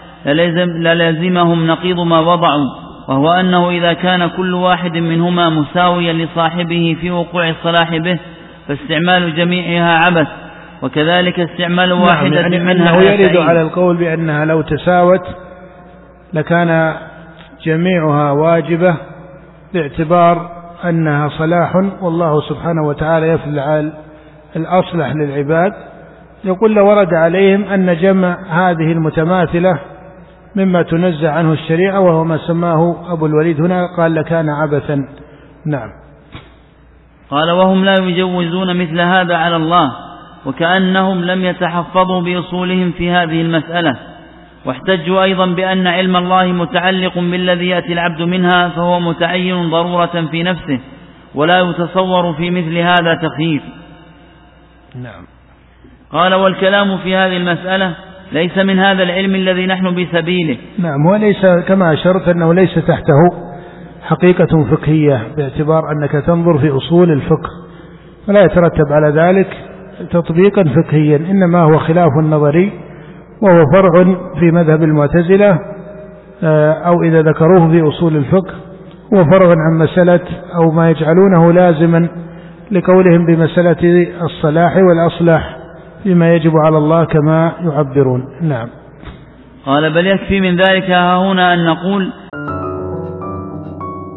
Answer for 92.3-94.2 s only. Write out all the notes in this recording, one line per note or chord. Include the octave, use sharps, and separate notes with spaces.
D3 F6
F#2 E6
F#3 D#6
F#2
E3
E3
G2 D6
G2
D#3
F#2
F#3 C#6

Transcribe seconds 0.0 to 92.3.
للزم للزمهم نقيض ما وضعوا وهو أنه إذا كان كل واحد منهما مساويا لصاحبه في وقوع الصلاح به فاستعمال جميعها عبث وكذلك استعمال نعم واحدة يعني منها أنه يرد على القول بأنها لو تساوت لكان جميعها واجبة باعتبار أنها صلاح والله سبحانه وتعالى يفعل الأصلح للعباد. يقول لورد عليهم أن جمع هذه المتماثلة مما تنزع عنه الشريعة وهو ما سماه أبو الوليد هنا قال لكان عبثا. نعم. قال وهم لا يجوزون مثل هذا على الله وكأنهم لم يتحفظوا بأصولهم في هذه المسألة. واحتجوا أيضا بأن علم الله متعلق بالذي يأتي العبد منها فهو متعين ضرورة في نفسه ولا يتصور في مثل هذا تخييف نعم. قال والكلام في هذه المسألة ليس من هذا العلم الذي نحن بسبيله. نعم وليس كما أشرت أنه ليس تحته حقيقة فقهية باعتبار أنك تنظر في أصول الفقه فلا يترتب على ذلك تطبيقا فقهيا إنما هو خلاف نظري وهو فرع في مذهب المعتزلة آه، أو إذا ذكروه في أصول الفقه هو فرع عن مسألة أو ما يجعلونه لازما لقولهم بمسألة الصلاح والأصلح. فيما يجب على الله كما يعبرون. نعم. قال بل يكفي من ذلك ها هنا أن نقول